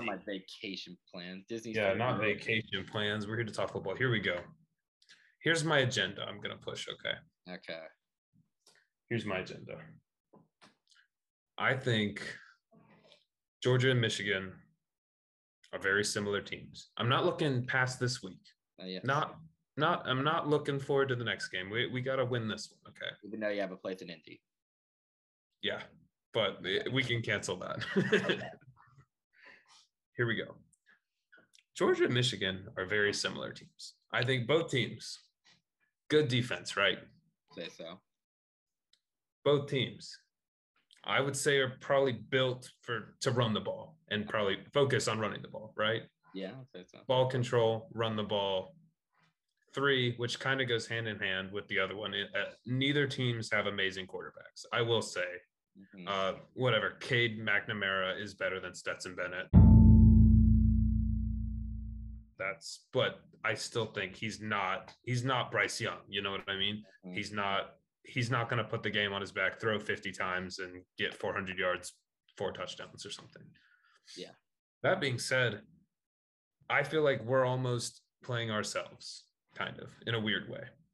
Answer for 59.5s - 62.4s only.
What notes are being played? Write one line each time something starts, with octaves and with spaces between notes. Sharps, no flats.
A#1 F2 A2